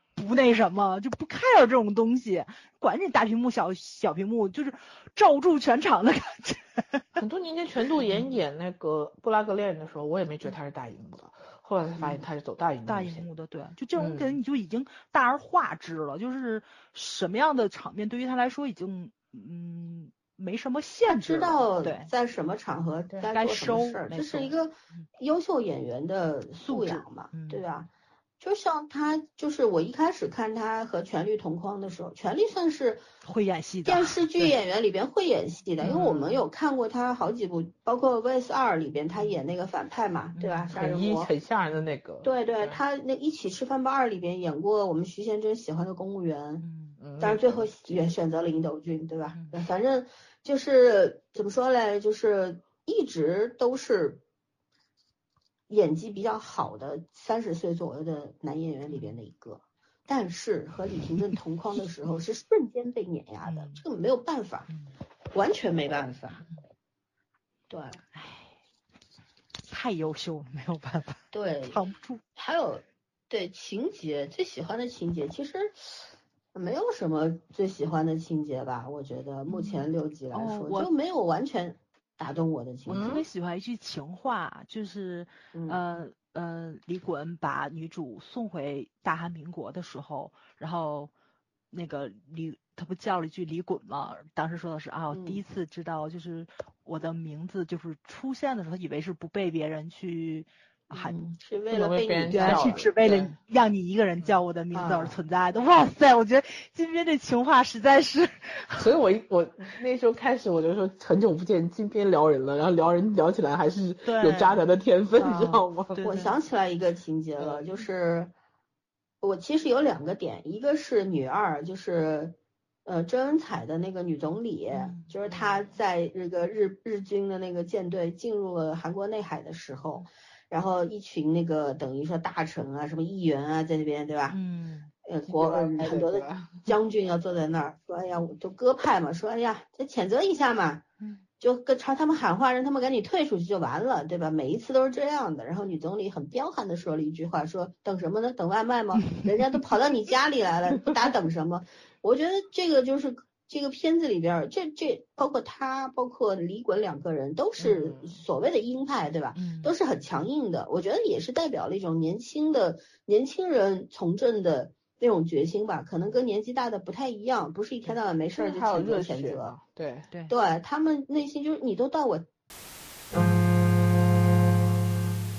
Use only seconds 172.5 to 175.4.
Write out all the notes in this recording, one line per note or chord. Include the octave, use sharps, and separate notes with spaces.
G#2 F3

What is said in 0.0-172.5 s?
不那什么，就不 care 这种东西，管你大屏幕小小屏幕，就是罩住全场的感觉。很多年前全度妍演那个布拉格恋人的时候，我也没觉得他是大荧幕的，后来才发现他是走大荧幕大荧幕的，对，就这种嗯。人你就已经大而化之了，就是什么样的场面对于他来说已经嗯没什么限制了，知道对，在什么场合该做什么该收事儿，这是一个优秀演员的素养嘛，嗯。对吧？就像他，就是我一开始看他和权力同框的时候，权力算是会演戏的电视剧演员里边会演戏的，因为我们嗯有看过他好几部，包括《VS 二》里边他演那个反派嘛，对吧？杀人魔。很吓人的那个。对对，他那一起吃饭吧二里边演过我们徐贤真喜欢的公务员，但是最后也选择了尹斗俊，对吧？嗯反正就是怎么说嘞，就是一直都是演技比较好的三十岁左右的男演员里边的一个。但是和李廷镇同框的时候是瞬间被碾压的嗯，这个没有办法，嗯完全没办法。对太优秀了，没有办法，对，扛不住。还有对情节最喜欢的情节，其实没有什么最喜欢的情节吧？我觉得目前六集来说、就没有完全打动我的情节。我特别喜欢一句情话，就是嗯呃呃，李衮把女主送回大韩民国的时候，然后那个李他不叫了一句李衮吗？当时说的是啊，我嗯第一次知道就是我的名字就是出现的时候，他以为是不被别人去喊。嗯是为了被你原来是只为了让你一个人叫我的名字而啊存在的。哇塞，我觉得金边这情话实在是，所以我我那时候开始我就说很久不见金边撩人了，然后撩人聊起来还是有渣男的天分，啊你知道吗？对对我想起来一个情节了，嗯就是我其实有两个点，一个是女二，就是呃甄恩彩的那个女总理，嗯就是她在这个日日军的那个舰队进入了韩国内海的时候，然后一群那个等于说大臣啊、什么议员啊在那边，对吧？嗯呃，国很多的将军要坐在那儿说，哎呀，我就鸽派嘛，说哎呀，再谴责一下嘛，嗯就跟朝他们喊话，让他们赶紧退出去就完了，对吧？每一次都是这样的。然后女总理很彪悍的说了一句话，说等什么呢？等外卖吗？人家都跑到你家里来了，不打等什么？我觉得这个就是这个片子里边儿，这这包括他，包括李衮两个人都是嗯所谓的鹰派，对吧？嗯，都是很强硬的，我觉得也是代表了一种年轻的年轻人从政的那种决心吧，可能跟年纪大的不太一样，不是一天到晚没事儿就还有谴责热谴责，，对，对对他们内心就是你都到我，